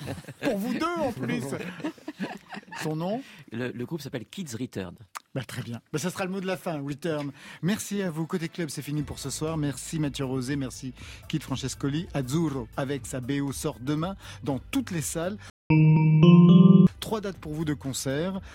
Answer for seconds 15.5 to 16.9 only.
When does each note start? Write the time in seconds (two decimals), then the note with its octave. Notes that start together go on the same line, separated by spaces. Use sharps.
15.70 D#3
15.96 D#3
16.23 F3
16.49 G3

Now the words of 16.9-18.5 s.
Trois dates pour vous de concert.